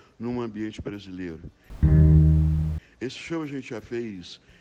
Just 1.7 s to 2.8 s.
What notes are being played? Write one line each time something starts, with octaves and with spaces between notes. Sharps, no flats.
D#2 D#3